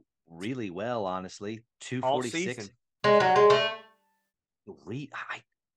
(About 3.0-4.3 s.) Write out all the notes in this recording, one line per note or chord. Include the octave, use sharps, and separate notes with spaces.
G#3
F#3
G#3
A3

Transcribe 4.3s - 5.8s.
Three, I,